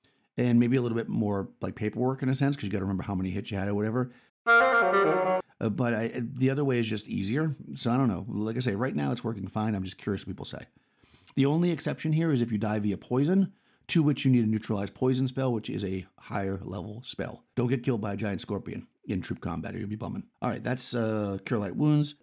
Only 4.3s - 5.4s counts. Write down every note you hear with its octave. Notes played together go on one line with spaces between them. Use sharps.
A#3
C4
A#3
F#3
G3
D#3
F#3
F#3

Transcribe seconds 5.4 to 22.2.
Uh, but I, the other way is just easier. So I don't know. Like I say, right now it's working fine. I'm just curious what people say. The only exception here is if you die via poison, to which you need a neutralized poison spell, which is a higher level spell. Don't get killed by a giant scorpion in troop combat or you'll be bumming. All right, that's uh, Cure Light Wounds.